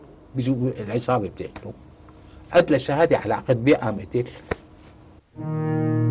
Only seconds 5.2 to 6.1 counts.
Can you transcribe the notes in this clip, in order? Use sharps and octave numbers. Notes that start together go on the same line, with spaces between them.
A#2 D#3